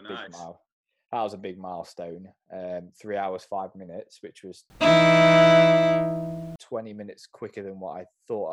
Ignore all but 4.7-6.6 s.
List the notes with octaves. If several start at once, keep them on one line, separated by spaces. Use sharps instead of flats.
E3 D#4 E4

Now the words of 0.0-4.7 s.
a nice. big mile. That was a big milestone. Um, three hours five minutes, which was